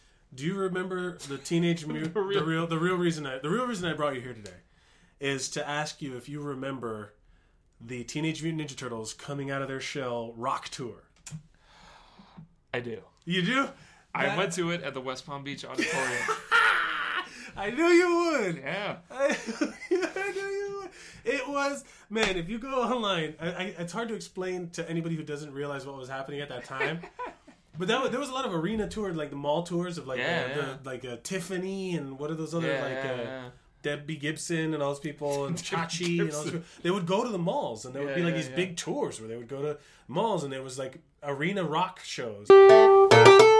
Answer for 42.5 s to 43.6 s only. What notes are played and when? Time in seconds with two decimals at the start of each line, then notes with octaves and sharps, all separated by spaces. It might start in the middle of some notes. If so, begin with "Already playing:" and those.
Already playing: G4
42.69 A3
43.11 A#2 A4
43.25 G4
43.39 A4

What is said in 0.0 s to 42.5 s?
Do you remember the teenage mutant? the, real- real the real reason I the real reason I brought you here today is to ask you if you remember the Teenage Mutant Ninja Turtles coming out of their shell rock tour. I do. You do? I That- went to it at the West Palm Beach Auditorium. I knew you would. yeah. I knew you would. It was man. If you go online, I, I, it's hard to explain to anybody who doesn't realize what was happening at that time. But that was, there was a lot of arena tours, like the mall tours of like Yeah, uh, yeah. the like uh, Tiffany and what are those other Yeah, like uh, yeah. Debbie Gibson and all those people and Chachi and all those people. They would go to the malls and there would Yeah, be like yeah, these yeah. big tours where they would go to malls and there was like arena rock shows.